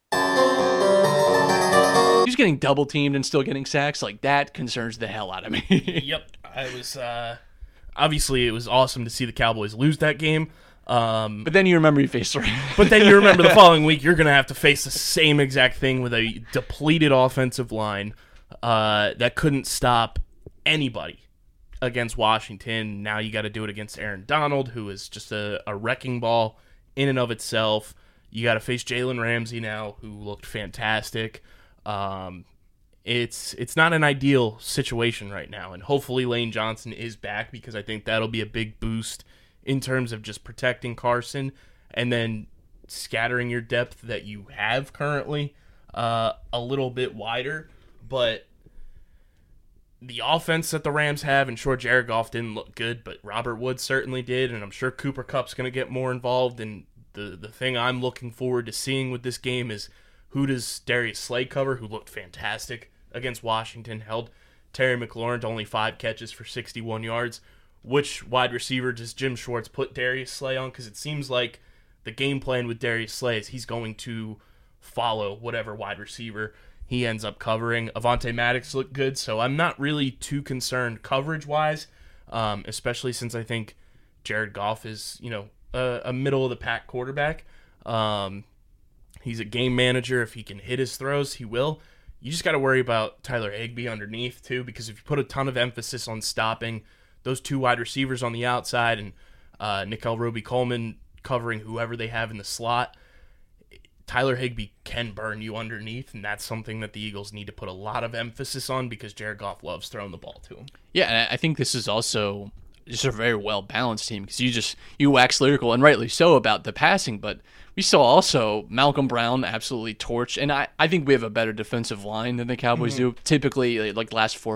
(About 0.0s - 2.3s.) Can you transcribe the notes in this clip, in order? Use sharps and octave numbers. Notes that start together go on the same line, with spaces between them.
F#2 A5
C4
F#2
G3
D3 A#5
A#5
F#2
A5
F#3 G5
D#5
F#2 D5
D#5
A#3 F#4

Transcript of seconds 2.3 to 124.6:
he's getting double teamed and still getting sacks. Like that concerns the hell out of me. Yep, I was. uh Obviously, it was awesome to see the Cowboys lose that game. Um, but then you remember you faced the Rams. but then you remember the following week, you're going to have to face the same exact thing with a depleted offensive line uh, that couldn't stop anybody against Washington. Now you got to do it against Aaron Donald, who is just a, a wrecking ball in and of itself. You got to face Jalen Ramsey now, who looked fantastic. Um, it's it's not an ideal situation right now. And hopefully Lane Johnson is back because I think that'll be a big boost in terms of just protecting Carson and then scattering your depth that you have currently uh, a little bit wider. But the offense that the Rams have, and sure, Jared Goff didn't look good, but Robert Woods certainly did, and I'm sure Cooper Kupp's going to get more involved. And the the thing I'm looking forward to seeing with this game is who does Darius Slay cover, who looked fantastic against Washington, held Terry McLaurin to only five catches for 61 yards. Which wide receiver does Jim Schwartz put Darius Slay on? Because it seems like the game plan with Darius Slay is he's going to follow whatever wide receiver he ends up covering. Avonte Maddox looked good, so I'm not really too concerned coverage wise, um, especially since I think Jared Goff is, you know, a, a middle of the pack quarterback. Um, he's a game manager. If he can hit his throws, he will. You just got to worry about Tyler Higbee underneath, too, because if you put a ton of emphasis on stopping those two wide receivers on the outside and uh, Nickell Robey-Coleman covering whoever they have in the slot, Tyler Higbee can burn you underneath, and that's something that the Eagles need to put a lot of emphasis on because Jared Goff loves throwing the ball to him. Yeah, and I think this is also just a very well balanced team because you just you wax lyrical and rightly so about the passing, but we saw also Malcolm Brown absolutely torch, and I, I think we have a better defensive line than the Cowboys do. Typically, like the last four